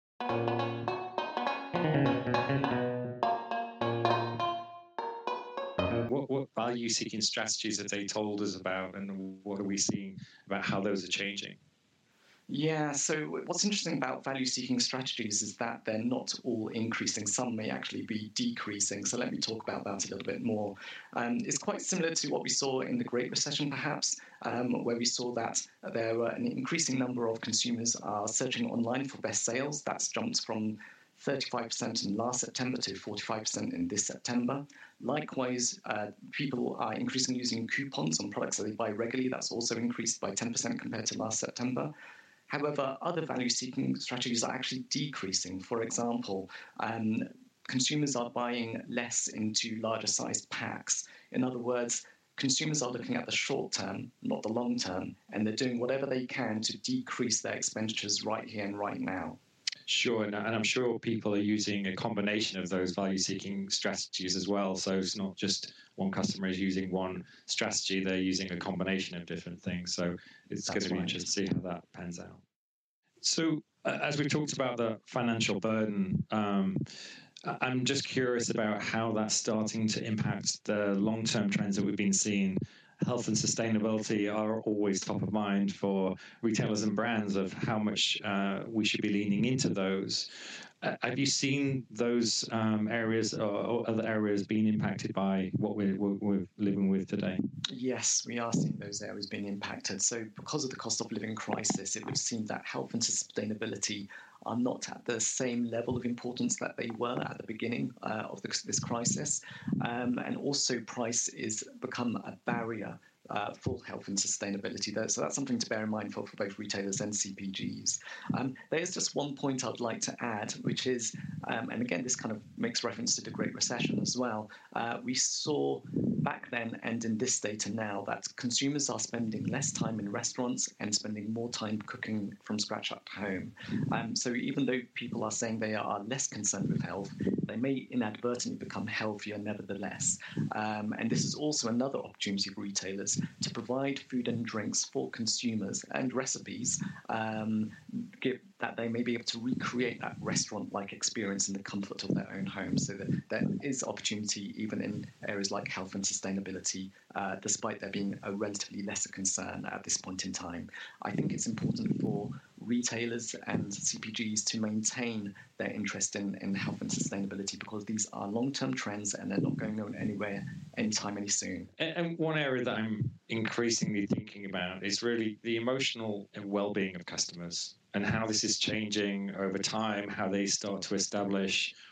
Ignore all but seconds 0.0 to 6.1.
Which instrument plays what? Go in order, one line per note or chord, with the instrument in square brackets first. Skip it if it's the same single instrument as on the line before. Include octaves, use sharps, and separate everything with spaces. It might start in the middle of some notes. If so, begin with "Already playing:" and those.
[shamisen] B3
[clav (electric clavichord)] A#2 [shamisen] C#4
[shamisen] B3
C#4
F#4
D#4
B3
C#4
[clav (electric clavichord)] F3 [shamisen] B3
[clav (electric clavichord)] D#3
C#3
[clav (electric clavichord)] B2 [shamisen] C#4
[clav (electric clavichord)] B2
[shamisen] C#4
[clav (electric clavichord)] C#3
[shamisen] B3
[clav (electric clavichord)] B2
[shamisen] A#3
A#3
[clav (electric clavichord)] A#2 [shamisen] C#4
[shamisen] F4
D#4
F4
A#4
B4
C#5
[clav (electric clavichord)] F#2 [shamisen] D#5
[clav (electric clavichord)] A#2